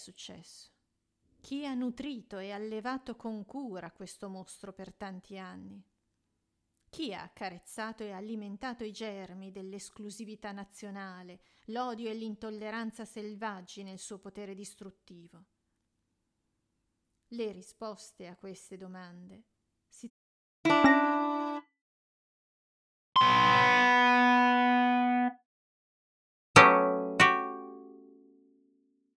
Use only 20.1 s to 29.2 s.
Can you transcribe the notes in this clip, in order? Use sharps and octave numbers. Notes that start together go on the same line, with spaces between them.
D4 E4
C#4 A#6
B3 C6
F#3 A3 B3 C#4 G4
F#4 G4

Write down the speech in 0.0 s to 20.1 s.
successo? Chi ha nutrito e allevato con cura questo mostro per tanti anni? Chi ha accarezzato e alimentato i germi dell'esclusività nazionale, l'odio e l'intolleranza selvaggi nel suo potere distruttivo? Le risposte a queste domande si